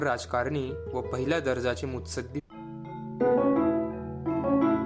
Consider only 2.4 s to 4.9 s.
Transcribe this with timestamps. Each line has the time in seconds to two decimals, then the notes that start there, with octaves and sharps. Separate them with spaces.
2.50 C#3 E3 A3 E4
2.85 C#3 A3 F#4
3.20 B2 A3 B3 F#4 B4
3.37 C#4
3.55 E2 B2 A3 E4 F#4
3.91 E2 C#3 F#3
4.26 F#3 A3 C#4 E4
4.44 C#4
4.61 A2 A3 E4 F#4